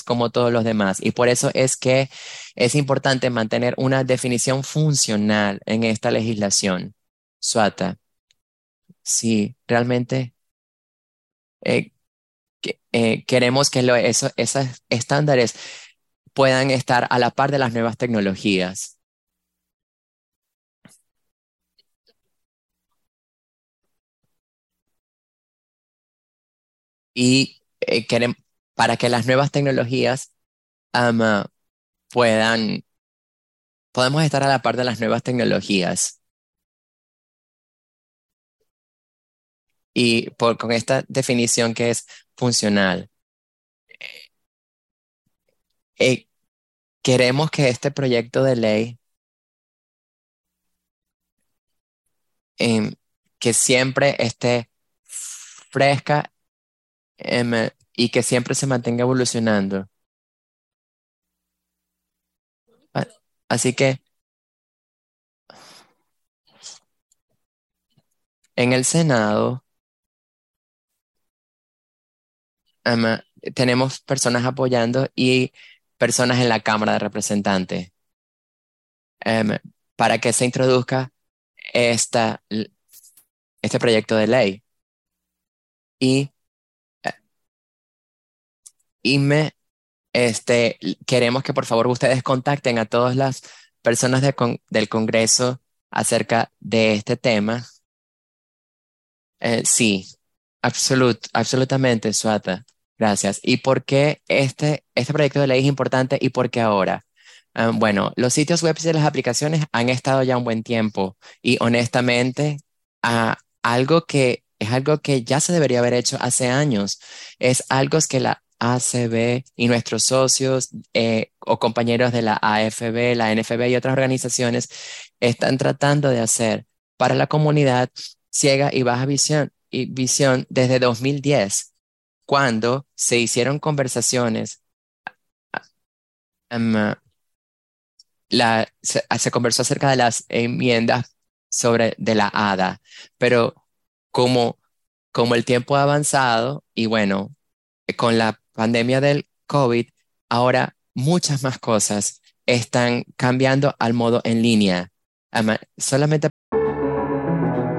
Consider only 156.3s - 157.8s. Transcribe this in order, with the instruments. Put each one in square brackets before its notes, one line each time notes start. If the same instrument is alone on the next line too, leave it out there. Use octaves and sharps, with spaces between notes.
[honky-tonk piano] D2 A4
D2
C#3
D2
C#3
E3
B2
B2